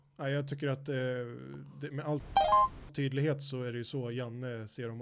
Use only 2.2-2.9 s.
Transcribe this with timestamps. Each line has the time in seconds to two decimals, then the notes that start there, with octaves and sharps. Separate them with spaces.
2.37 G5
2.40 D#5
2.44 F5
2.48 G#5
2.52 C6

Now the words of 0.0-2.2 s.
Nej, jag tycker att eh, det, med all